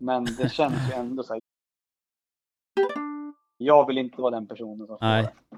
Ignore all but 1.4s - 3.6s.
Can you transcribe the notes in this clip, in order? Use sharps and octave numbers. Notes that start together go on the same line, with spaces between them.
G4
B4
D5
D4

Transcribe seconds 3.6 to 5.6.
Jag vill inte vara den personen som får Nej.